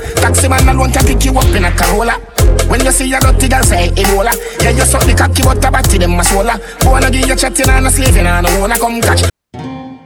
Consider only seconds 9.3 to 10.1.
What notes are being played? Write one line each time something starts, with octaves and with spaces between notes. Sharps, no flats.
B2
D#3
C4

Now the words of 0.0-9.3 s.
Taxi man alone can pick you up in a Corolla. When you see a dirty girl say Ebola. Yeah, you suck the cocky but the body them a swola Wanna give you chatting and a slaving and don't wanna come catch.